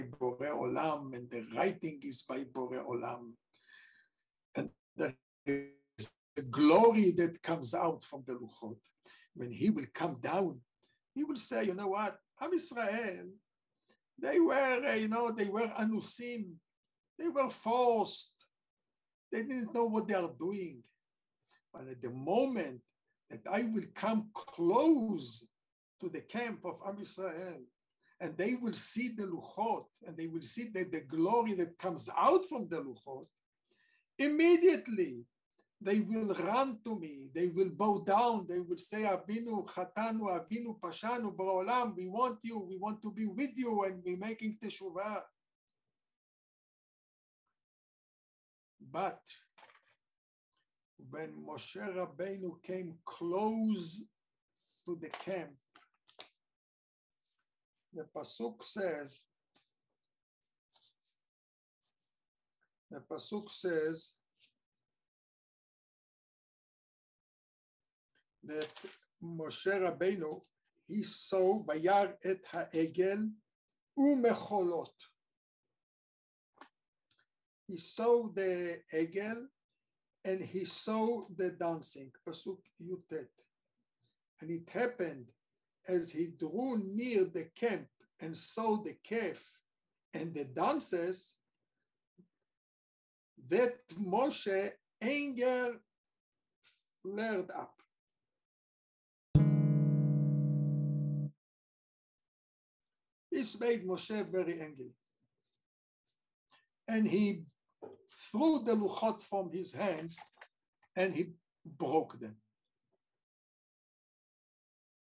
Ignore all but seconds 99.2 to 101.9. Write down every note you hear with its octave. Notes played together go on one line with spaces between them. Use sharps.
D3 E3 G#3